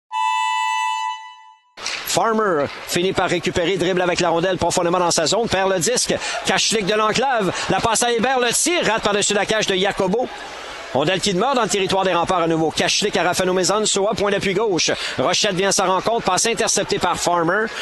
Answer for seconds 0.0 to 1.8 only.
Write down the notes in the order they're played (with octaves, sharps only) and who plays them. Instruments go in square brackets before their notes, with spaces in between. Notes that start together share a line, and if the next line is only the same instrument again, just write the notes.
[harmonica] A5 B5